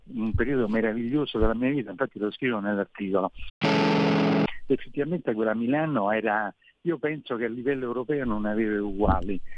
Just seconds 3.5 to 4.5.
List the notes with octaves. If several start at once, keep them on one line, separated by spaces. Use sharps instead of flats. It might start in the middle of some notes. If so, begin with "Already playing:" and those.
E3 G#3 C#4 E4 A4